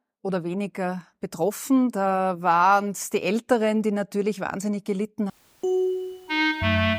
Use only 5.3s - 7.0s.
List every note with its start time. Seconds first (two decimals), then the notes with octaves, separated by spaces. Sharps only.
5.63 F#4
6.29 D#4
6.61 F#2 A3